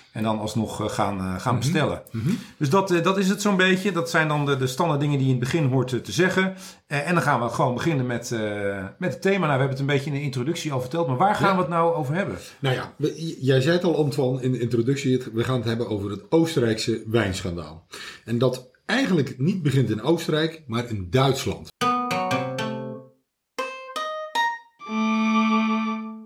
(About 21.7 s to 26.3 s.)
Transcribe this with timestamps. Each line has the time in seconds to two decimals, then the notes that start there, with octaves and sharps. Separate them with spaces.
21.81 B3
22.11 F#3
22.31 C3
22.58 A3
23.58 C5
23.96 D#5
24.35 A#5
24.84 A3 D6